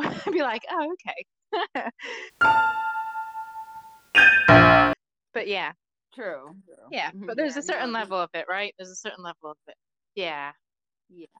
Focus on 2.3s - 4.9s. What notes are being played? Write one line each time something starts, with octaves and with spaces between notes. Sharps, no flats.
A5 F6
G6 A6 D#7 F7
A#1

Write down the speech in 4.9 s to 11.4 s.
but yeah. True. Yeah, mm-hmm. but there's yeah, a certain no, level of it, right? There's a certain level of it. Yeah. Yeah.